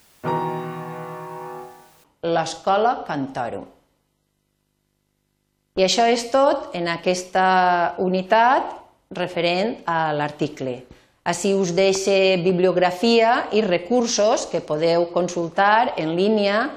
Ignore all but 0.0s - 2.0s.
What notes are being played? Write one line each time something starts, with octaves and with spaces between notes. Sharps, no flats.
B2 D#3 E3 A#5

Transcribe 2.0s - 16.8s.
l'escola Cantoro. I això és tot en aquesta unitat referent a l'article. Així us deixe bibliografia i recursos que podeu consultar en línia